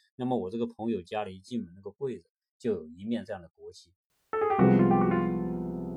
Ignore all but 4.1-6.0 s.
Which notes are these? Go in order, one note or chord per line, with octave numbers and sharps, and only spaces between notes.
A4
G#4
G4
C2 C3 F3 G#3 B3 F#4
F4
G4
F#4
F4